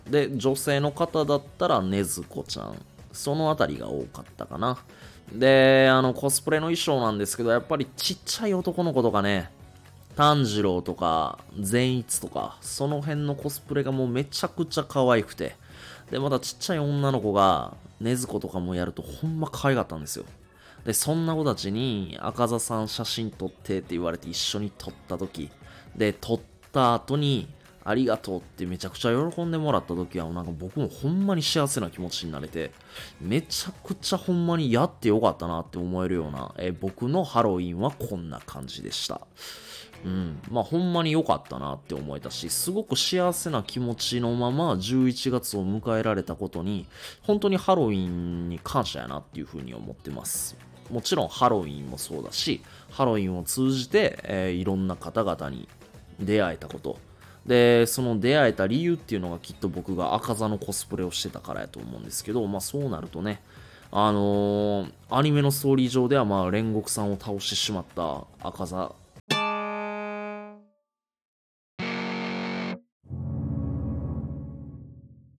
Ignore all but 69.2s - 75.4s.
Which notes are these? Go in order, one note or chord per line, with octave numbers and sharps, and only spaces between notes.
G#3 D5 A5
F#3 A#3
F1 D2 A#2 C#4